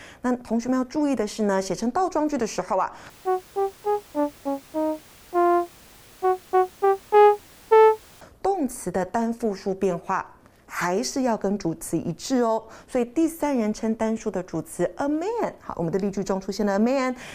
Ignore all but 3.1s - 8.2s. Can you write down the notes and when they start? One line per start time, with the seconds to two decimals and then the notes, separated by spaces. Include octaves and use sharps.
3.26 F#4
3.56 G4
3.86 G#4
4.16 D4
4.46 C#4
4.75 D#4
5.34 F4
6.23 F#4
6.53 F#4
6.83 G4
7.13 G#4
7.72 A4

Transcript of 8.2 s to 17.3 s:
动词的单复数变化还是要跟主词一致哦。所以第三人称单数的主词 a man，好，我们的例句中出现了 a man，